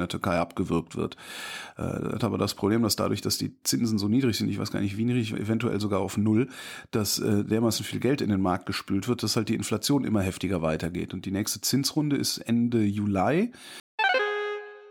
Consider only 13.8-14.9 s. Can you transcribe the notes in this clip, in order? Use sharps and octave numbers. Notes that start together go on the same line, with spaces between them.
A5
G5
F#5
C5
G#4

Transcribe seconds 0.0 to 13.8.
in der Türkei abgewürgt wird. Äh, hat aber das Problem, dass dadurch, dass die Zinsen so niedrig sind, ich weiß gar nicht wie niedrig, eventuell sogar auf null, dass äh, dermaßen viel Geld in den Markt gespült wird, dass halt die Inflation immer heftiger weitergeht. Und die nächste Zinsrunde ist Ende Juli.